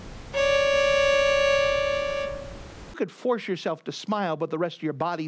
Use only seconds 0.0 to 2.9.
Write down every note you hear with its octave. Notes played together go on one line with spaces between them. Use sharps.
C#5 D5